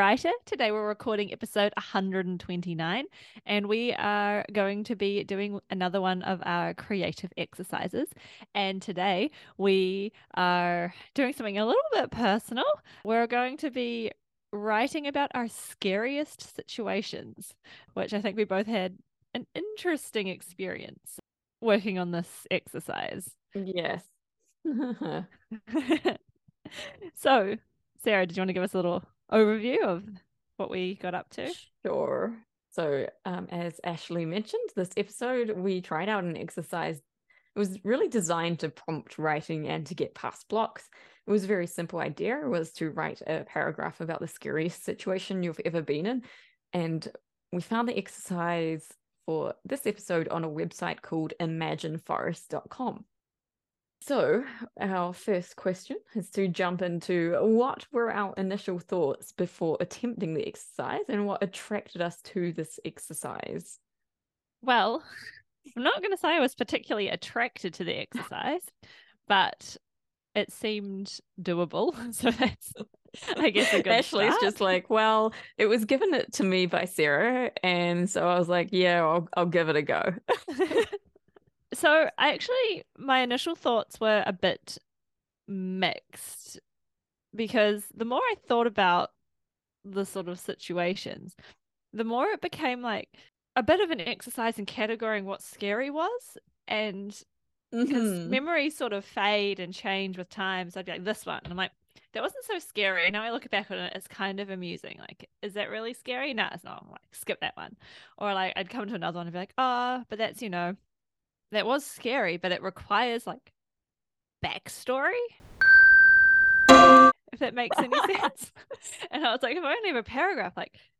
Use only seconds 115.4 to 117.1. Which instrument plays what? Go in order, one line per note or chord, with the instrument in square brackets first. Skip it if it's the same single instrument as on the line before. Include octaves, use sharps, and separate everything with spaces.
[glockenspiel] G6
[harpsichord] C4 F4 E5 [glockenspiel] D6